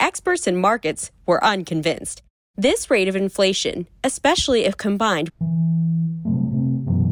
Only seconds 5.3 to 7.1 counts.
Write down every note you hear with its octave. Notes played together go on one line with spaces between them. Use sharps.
E3
C3 F#3 G3 A3
C3 A3 C4
F#2 B2 E3 F#3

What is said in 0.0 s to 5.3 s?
experts in markets were unconvinced. This rate of inflation, especially if combined